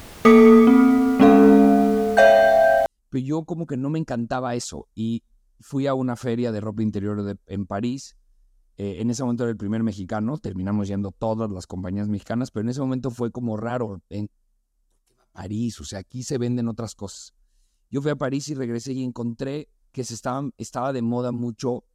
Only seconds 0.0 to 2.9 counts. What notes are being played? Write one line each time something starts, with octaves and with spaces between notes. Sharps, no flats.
A#3 A4 D6 D#6 B6 C#7
C4
G#3 B3 C#4 A4 F5
C#5 E5 F5 G5 G6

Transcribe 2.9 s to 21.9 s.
Pero yo como que no me encantaba eso y fui a una feria de ropa interior en París eh, en ese momento era el primer mexicano, terminamos yendo todas las compañías mexicanas, pero en ese momento fue como raro. En París, o sea, aquí se venden otras cosas. Yo fui a París y regresé y encontré que se estaban, estaba de moda mucho